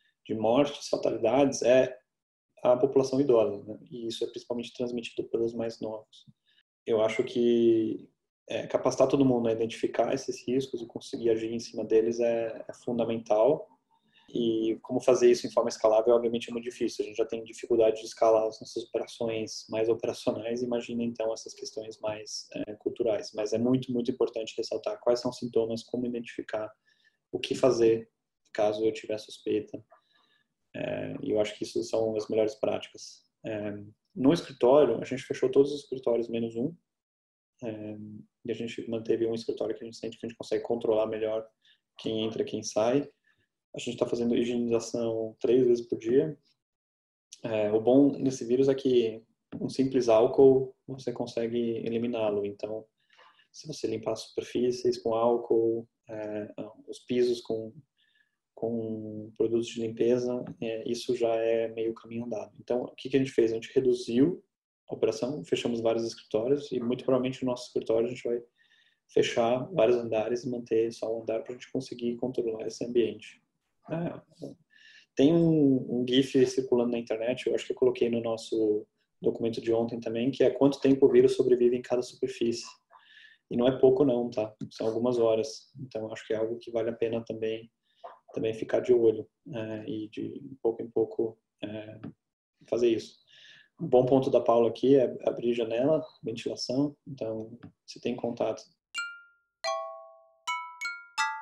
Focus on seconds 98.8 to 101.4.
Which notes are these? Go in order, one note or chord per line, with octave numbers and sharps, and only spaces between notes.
F6 D7 F7
E5 G5 C#6
B5 E6 C#7
F6 C#7
A5 D6 D#6 F6 G#6 B6